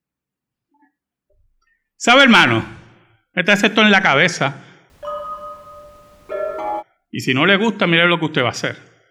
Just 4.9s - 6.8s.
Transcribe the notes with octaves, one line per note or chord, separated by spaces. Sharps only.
D5 C6 D#6
G4 A4 B4 D5 D#5
E4 F#5 G#5 C#6 D6